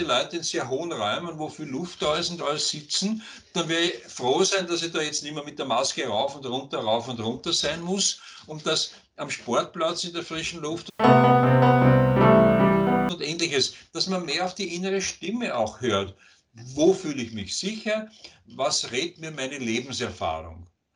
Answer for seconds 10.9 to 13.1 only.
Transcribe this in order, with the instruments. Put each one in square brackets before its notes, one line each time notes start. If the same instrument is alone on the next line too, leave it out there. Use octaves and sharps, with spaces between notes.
[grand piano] A3
C3 B3
B3
C3 C4
B3
C2 C4
G3
E3 A3
E3 G3
B3